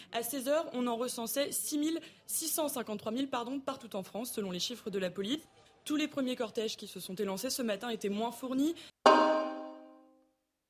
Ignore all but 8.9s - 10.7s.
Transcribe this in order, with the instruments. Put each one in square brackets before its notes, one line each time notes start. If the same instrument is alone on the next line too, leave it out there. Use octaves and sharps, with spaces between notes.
[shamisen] C4 D#4